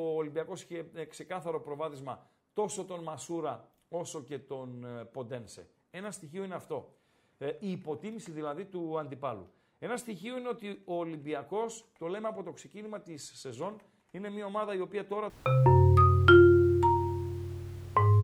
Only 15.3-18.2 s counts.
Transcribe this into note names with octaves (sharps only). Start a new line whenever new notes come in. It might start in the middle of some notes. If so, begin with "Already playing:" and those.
C3
F#2
D#6
F4
A#5
G#2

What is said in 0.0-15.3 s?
ο Ολυμπιακός είχε ε, ξεκάθαρο προβάδισμα τόσο τον Μασούρα όσο και τον ε, Ποντένσε. Ένα στοιχείο είναι αυτό. Η υποτίμηση δηλαδή του αντιπάλου. Ένα στοιχείο είναι ότι ο Ολυμπιακός, το λέμε από το ξεκίνημα της σεζόν, είναι μια ομάδα η οποία τώρα